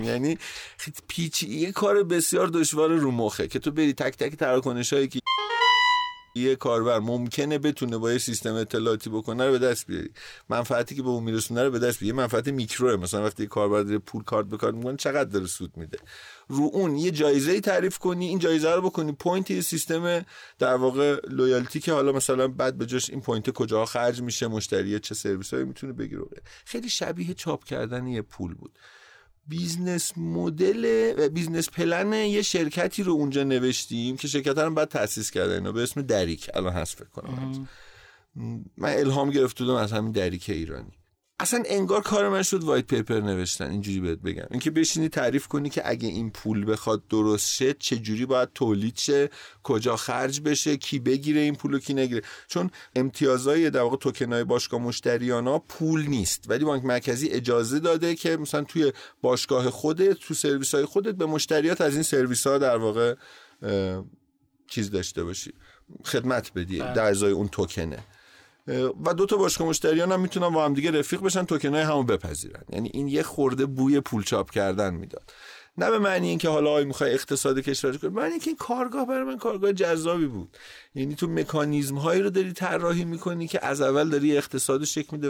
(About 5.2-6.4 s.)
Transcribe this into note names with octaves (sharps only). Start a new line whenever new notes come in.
C6
G#4
A#4
B5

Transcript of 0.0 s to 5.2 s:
یعنی پیچی یه کار بسیار دشوار رو مخه که تو بری تک تک تراکنش هایی که